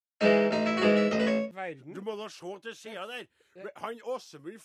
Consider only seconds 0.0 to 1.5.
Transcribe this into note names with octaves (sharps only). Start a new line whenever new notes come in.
G#2 E3 G#3 D#4
A1 D#4
E4
F#4
G#2 E3 G#3 G#4
E5
A1 D#5
B4
C#5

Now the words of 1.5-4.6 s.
verden. Du må da se til sida der. Han Åsemund